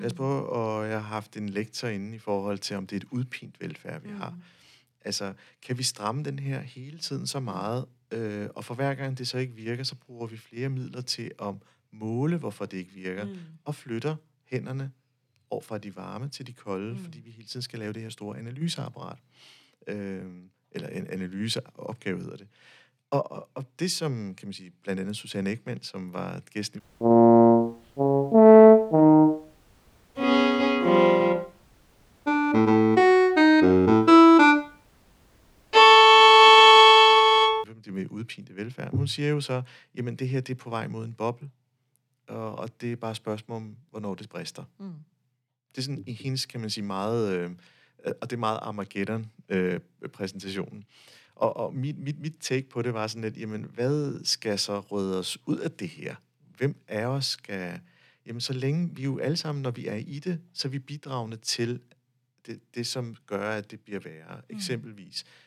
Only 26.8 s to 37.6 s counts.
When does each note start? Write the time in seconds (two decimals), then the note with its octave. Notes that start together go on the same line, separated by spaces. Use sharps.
27.02 A#2
27.98 C#3
28.33 A3
28.92 D#3
30.18 B3 C#4 G#4
30.83 F3 G3
32.27 D4
32.54 A2
32.66 A2
32.96 F#4
33.37 D#4
33.61 F#2
33.87 A2
34.07 E4
34.39 D4
35.74 A4 C#6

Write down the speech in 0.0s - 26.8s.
Lad os prøve, og jeg har haft en lektor inde i forhold til, om det er et udpint velfærd, vi mm. har. Altså, kan vi stramme den her hele tiden så meget, øh, og for hver gang det så ikke virker, så bruger vi flere midler til at måle, hvorfor det ikke virker, mm. og flytter hænderne over fra de varme til de kolde, mm. fordi vi hele tiden skal lave det her store analyseapparat. Øh, eller en analyseopgave hedder det. Og, og, og det som, kan man sige, blandt andet Susanne Ekman, som var gæsten